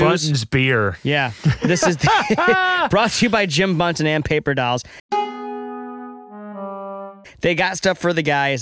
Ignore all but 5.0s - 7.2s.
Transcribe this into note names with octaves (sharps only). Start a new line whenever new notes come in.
B3 G#4
G#3
G3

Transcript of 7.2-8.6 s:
They got stuff for the guys.